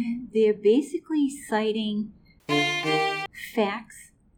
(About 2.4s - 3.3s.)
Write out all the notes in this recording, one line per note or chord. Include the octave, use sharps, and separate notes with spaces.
D3 F4
D#3 G4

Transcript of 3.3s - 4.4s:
facts